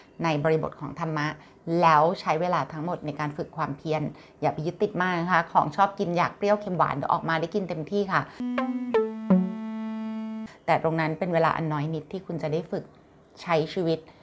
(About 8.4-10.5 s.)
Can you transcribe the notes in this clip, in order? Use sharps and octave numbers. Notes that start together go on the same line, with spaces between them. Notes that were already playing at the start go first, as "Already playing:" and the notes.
Already playing: B3
C4
A3 A4
F#3